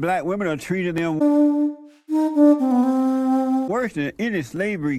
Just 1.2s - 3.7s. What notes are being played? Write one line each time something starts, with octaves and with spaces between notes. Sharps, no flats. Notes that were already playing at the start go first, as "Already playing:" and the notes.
Already playing: D4
D#4
D4
C4
B3
C4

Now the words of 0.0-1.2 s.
black women are treating them